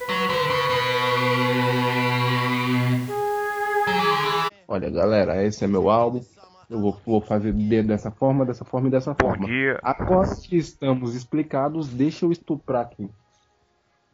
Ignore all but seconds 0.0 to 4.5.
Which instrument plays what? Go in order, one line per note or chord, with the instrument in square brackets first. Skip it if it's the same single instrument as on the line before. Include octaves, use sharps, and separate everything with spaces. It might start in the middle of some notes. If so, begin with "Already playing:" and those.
Already playing: [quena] B4
[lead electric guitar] F#3
D3
C#3
B2
[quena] G#4
[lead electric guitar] F#3
E3
D3
E3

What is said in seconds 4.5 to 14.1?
Olha, galera, esse é meu álbum. Eu vou, vou fazer de- dessa forma, dessa forma e dessa Bom forma. dia. Agora que estamos explicados, deixa eu estuprar aqui.